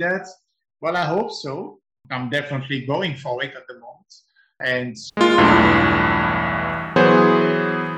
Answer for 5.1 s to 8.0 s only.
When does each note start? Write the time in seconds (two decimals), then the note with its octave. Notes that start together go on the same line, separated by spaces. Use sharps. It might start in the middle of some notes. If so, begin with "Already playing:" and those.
5.17 G#3 A#3 F4
5.38 B1 E2 G2 E3 A3
6.96 E3 F#3 B3 G#4 C5 C#5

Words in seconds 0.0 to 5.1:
that? Well, I hope so. I'm definitely going for it at the moment. And